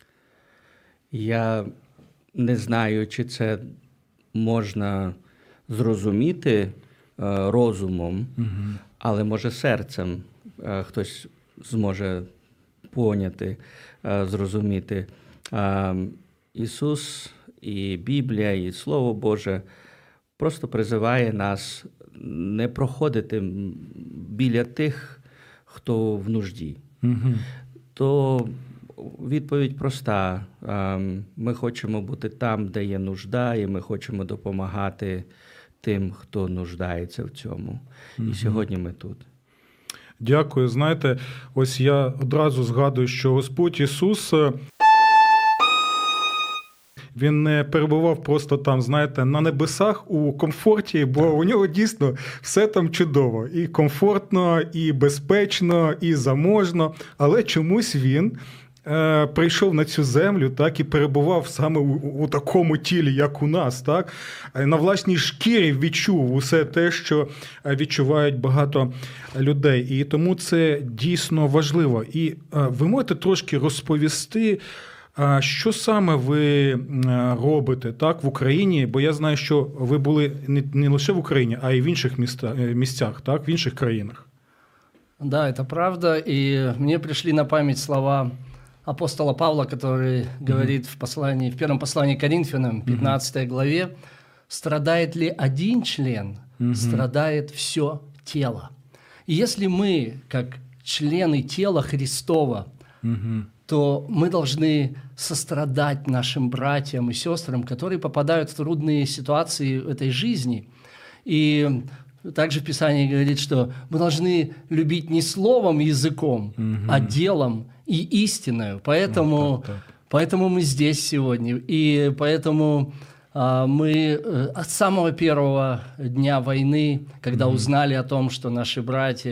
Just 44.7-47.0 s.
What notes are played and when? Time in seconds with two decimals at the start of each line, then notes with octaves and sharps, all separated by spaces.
44.81 A5
45.60 D#6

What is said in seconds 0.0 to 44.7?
Я не знаю, чи це можна зрозуміти е, розумом, але може серцем е, хтось зможе поняти, е, зрозуміти. Ісус і Біблія, і Слово Боже просто призиває нас не проходити біля тих, хто в нужді. То відповідь проста. Ми хочемо бути там, де є нужда, і ми хочемо допомагати тим, хто нуждається в цьому. І сьогодні ми тут. Дякую. Знаєте, ось я одразу згадую, що Господь Ісус е,